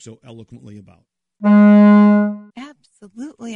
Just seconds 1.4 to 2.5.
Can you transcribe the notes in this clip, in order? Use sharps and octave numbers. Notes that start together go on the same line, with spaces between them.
G#3